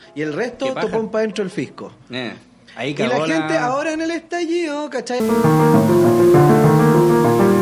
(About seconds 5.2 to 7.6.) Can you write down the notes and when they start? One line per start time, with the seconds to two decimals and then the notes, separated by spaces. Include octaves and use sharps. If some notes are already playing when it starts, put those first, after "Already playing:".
Already playing: A3
5.29 A#3
5.44 D#3
5.59 A#3
5.74 A2
5.89 F3
6.04 A#2
6.19 F3
6.34 D3
6.49 A3
6.64 D#3
6.79 A#3
6.94 F3
7.09 A#3
7.24 A#2
7.39 G3